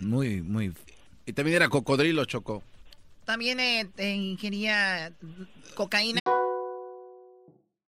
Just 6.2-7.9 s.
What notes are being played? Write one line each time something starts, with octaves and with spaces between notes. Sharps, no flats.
F#4 B4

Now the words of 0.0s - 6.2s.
Muy, muy... Y también era cocodrilo, Choco. También eh, eh, ingería cocaína.